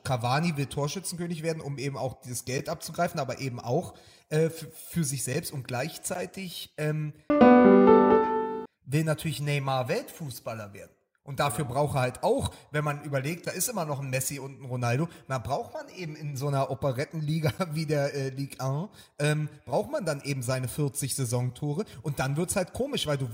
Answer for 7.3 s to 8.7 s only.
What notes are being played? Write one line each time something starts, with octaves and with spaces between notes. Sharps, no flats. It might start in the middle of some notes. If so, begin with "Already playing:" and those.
Already playing: D4
B3
G3
A4
A4